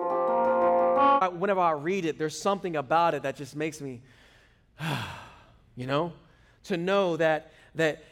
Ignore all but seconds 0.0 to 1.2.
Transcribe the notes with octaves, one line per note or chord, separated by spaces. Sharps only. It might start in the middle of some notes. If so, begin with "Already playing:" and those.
Already playing: F3
G4
A#3
F3
F3
G4
C#4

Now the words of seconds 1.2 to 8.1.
I, whenever I read it, there's something about it that just makes me, you know, to know that, that